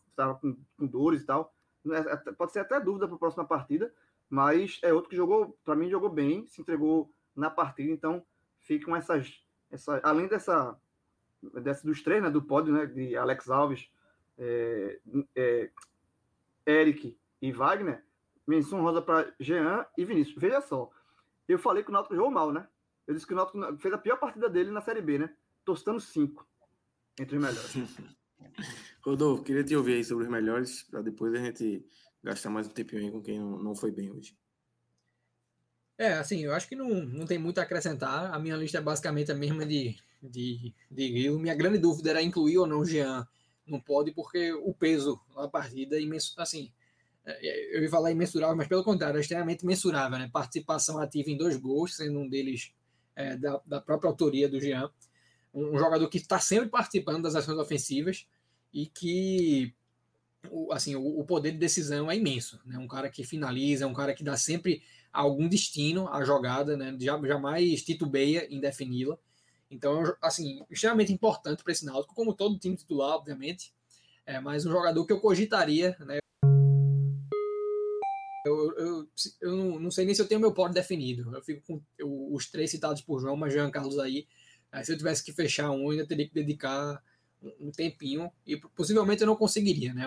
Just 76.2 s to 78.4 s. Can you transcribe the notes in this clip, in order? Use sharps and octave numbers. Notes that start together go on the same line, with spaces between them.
C#3
G#4
G5